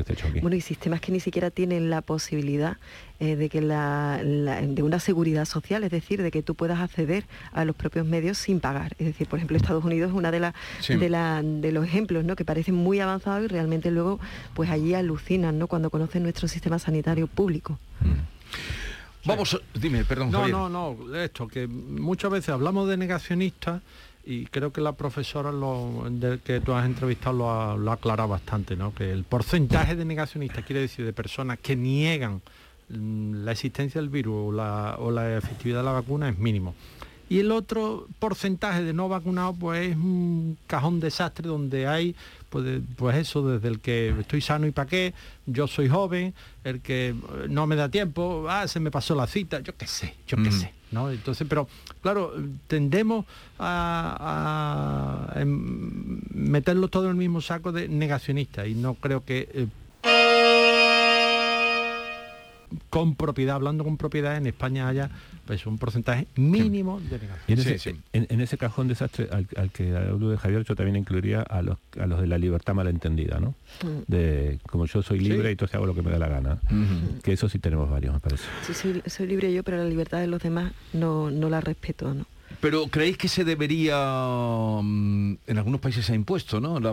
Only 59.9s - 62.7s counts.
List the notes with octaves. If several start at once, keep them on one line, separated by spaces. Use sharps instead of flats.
A#3 D#5